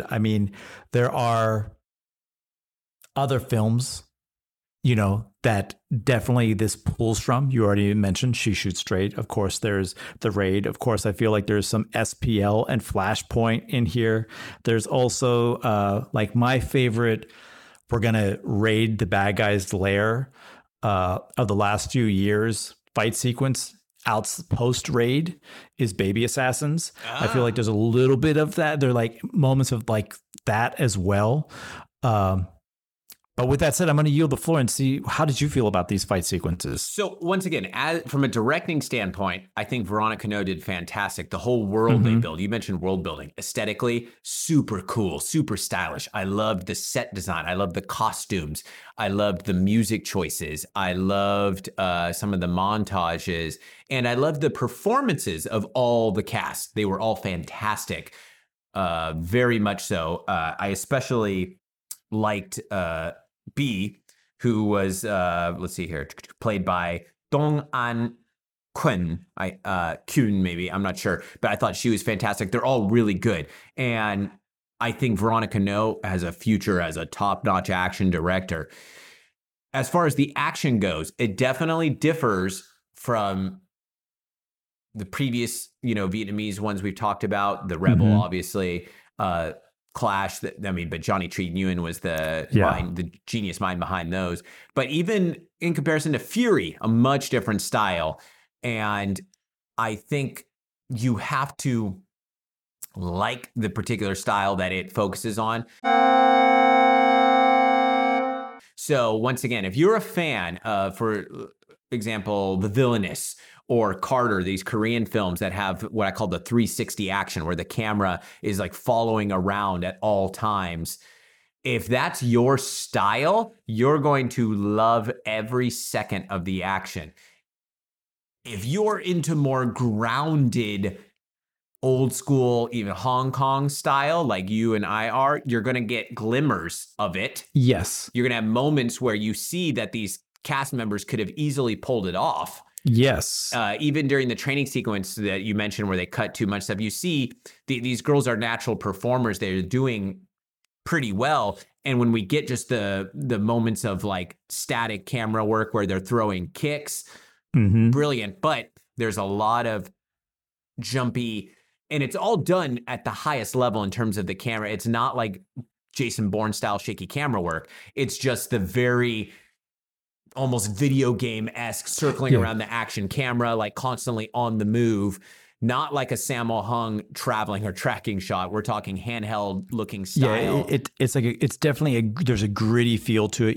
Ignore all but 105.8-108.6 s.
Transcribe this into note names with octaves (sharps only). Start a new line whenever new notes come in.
A#3 C4 F#5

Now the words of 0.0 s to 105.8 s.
I mean, there are other films, you know, that definitely this pulls from. You already mentioned She Shoots Straight. Of course, there's The Raid. Of course, I feel like there's some SPL and Flashpoint in here. There's also uh, like my favorite. We're gonna raid the bad guy's lair uh, of the last few years fight sequence out post raid is baby assassins. Ah. I feel like there's a little bit of that. There are like moments of like that as well. Um, but with that said, I'm going to yield the floor and see how did you feel about these fight sequences? So once again, as, from a directing standpoint, I think Veronica Ngo did fantastic. The whole world mm-hmm. they build. You mentioned world building. Aesthetically, super cool, super stylish. I loved the set design. I loved the costumes. I loved the music choices. I loved uh, some of the montages, and I loved the performances of all the cast. They were all fantastic. Uh, very much so. Uh, I especially liked uh, Bi, who was uh, let's see here, played by Dong An Kun, I uh Kun maybe I'm not sure, but I thought she was fantastic. They're all really good, and I think Veronica Ngo has a future as a top-notch action director. As far as the action goes, it definitely differs from the previous, you know, Vietnamese ones we've talked about. The Rebel, mm-hmm. obviously, uh, Clash. That I mean, but Johnny Tri Nguyen was the yeah. mind, the genius mind behind those. But even in comparison to Furie, a much different style, and I think you have to like the particular style that it focuses on.